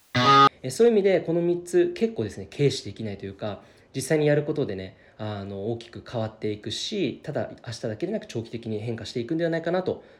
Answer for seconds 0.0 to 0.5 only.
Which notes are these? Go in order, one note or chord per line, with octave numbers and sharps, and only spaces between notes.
B2
C#3 G#4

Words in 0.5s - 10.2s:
えそういう意味でこの3つ結構ですね軽視できないというか実際にやることでねあの大きく変わっていくしただ明日だけでなく長期的に変化していくんではないかなと